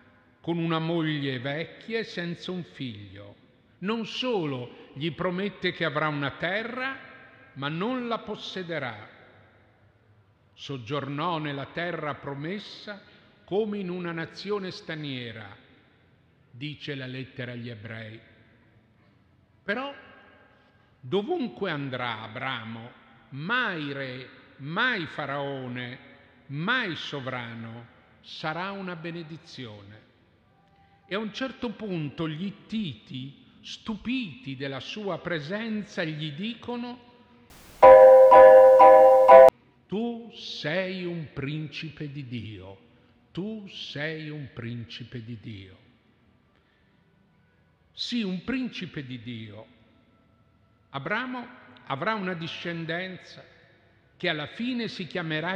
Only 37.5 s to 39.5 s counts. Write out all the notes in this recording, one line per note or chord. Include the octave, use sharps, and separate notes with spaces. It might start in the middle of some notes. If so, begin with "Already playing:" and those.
C5 D#5 G5 B5
C5 D#5 G5 B5
C5 D#5 G5 B5
C5 E5 G5 B5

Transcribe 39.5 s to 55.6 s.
tu sei un principe di Dio tu sei un principe di Dio. Sì, un principe di Dio. Abramo avrà una discendenza che alla fine si chiamerà